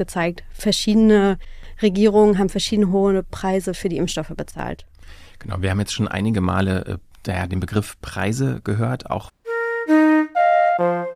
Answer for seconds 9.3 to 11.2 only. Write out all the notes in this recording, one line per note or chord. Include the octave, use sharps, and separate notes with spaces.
A#4
D#4
D#5 F5
F3 C5